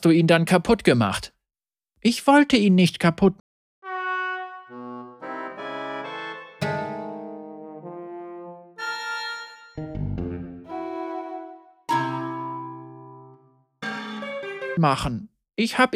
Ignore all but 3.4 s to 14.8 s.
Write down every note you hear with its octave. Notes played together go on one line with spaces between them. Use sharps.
F#4
B2
D#3 G3 C4 D#4 E4
C#3 G#3 E4 D5 G#5
E3 A4 C5 A5 C#6
D#3 G#3 A3
F3
A#4 A5 F6
D#3
G1
F2
E4 F#4
C3 E4 A#5
G#3
C#5
G4
C5